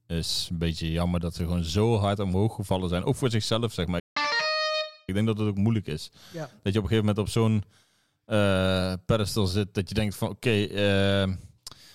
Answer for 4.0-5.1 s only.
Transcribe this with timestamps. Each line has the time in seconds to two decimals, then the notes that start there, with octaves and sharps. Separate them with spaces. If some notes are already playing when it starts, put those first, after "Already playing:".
4.17 D4
4.24 D5
4.32 A#4
4.39 D#5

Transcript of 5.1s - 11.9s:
Ik denk dat het ook moeilijk is. Ja. Dat je op een gegeven moment op zo'n eh, pedestal zit. Dat je denkt van, oké, eh,